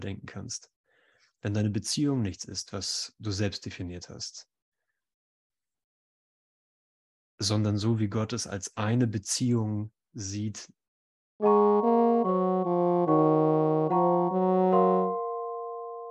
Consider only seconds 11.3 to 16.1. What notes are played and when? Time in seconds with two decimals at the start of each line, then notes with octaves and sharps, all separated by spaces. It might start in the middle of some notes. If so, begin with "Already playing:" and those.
11.42 G#3 G#4 D#5 F#5 A#5 C#6
11.83 A#3
12.24 F#3 C5 F#5 C#6
12.65 F3
13.07 D#3 D#4 F#4 C#5 F#5 C#6
13.89 F3 C5 F#5 A#5 C#6
14.31 F#3
14.72 A#4 F5 C6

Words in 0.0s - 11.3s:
denken kannst, wenn deine Beziehung nichts ist, was du selbst definiert hast, sondern so wie Gott es als eine Beziehung sieht,